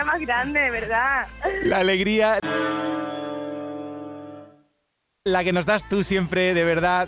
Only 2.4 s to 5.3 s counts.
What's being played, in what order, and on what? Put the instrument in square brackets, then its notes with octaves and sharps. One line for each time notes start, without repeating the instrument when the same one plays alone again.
[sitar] G#2 D3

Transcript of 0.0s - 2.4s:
más grande, de verdad. La alegría,